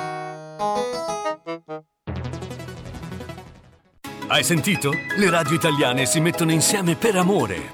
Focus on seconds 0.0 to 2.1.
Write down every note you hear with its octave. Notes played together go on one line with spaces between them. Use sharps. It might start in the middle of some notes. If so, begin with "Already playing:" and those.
Already playing: D#3 F#4
G#3
B3
E4
G#4
D#4
E3
D#3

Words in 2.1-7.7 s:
Hai sentito? Le radio italiane si mettono insieme per amore.